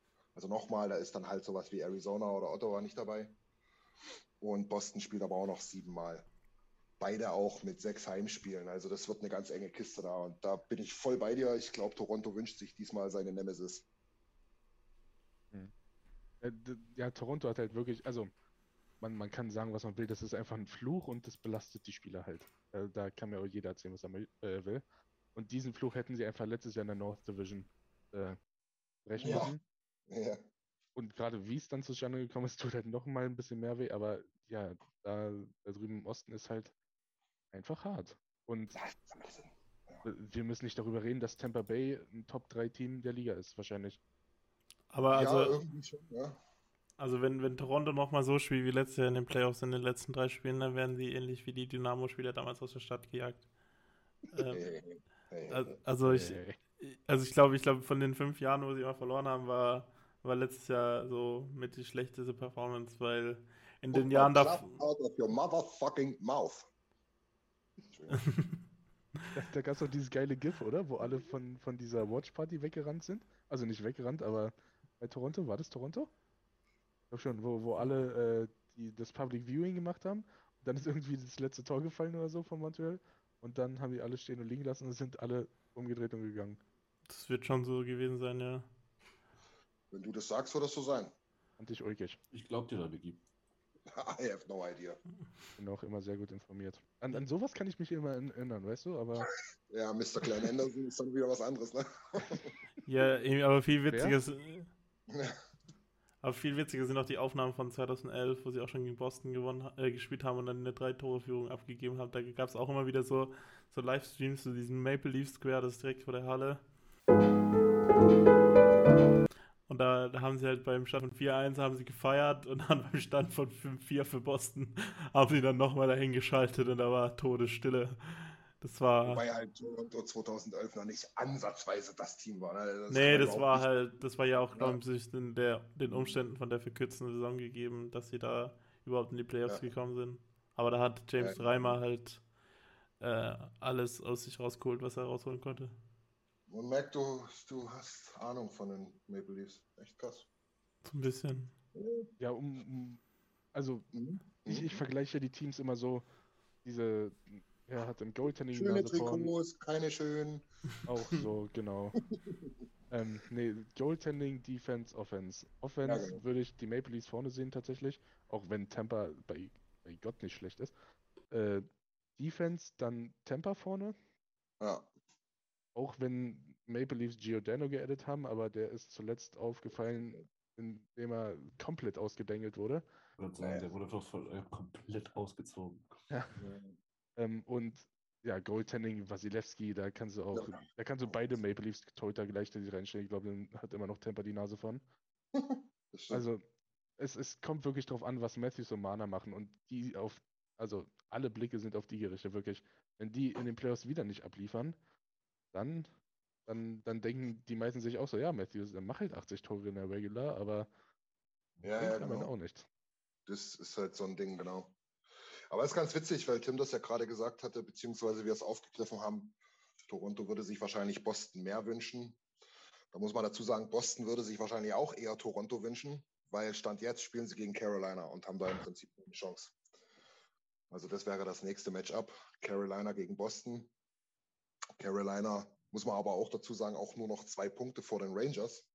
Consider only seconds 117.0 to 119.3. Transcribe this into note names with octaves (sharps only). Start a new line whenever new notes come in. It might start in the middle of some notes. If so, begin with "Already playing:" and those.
G#2 F3 B3 G#4 B4
A4
G#4
G#2 E3 B3 F4 A4
G#4 B4
B4 D5
D2 D3 A3 E4 B4 D5